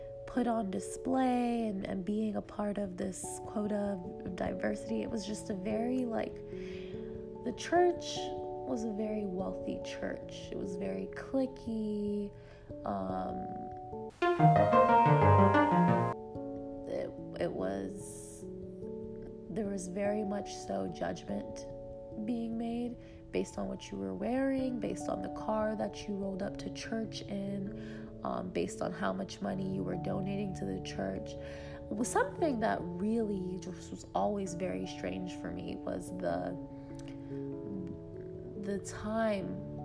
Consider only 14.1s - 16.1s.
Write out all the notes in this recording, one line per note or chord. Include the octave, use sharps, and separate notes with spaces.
F4
D#3 F5
G#2 D#5
A#3 C5
A#3 A#4
D3
G2 G#4
G3
D4
F3
A#2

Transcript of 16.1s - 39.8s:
it, it was there was very much so judgment being made based on what you were wearing, based on the car that you rolled up to church in, um, based on how much money you were donating to the church. Was something that really just was always very strange for me was the the time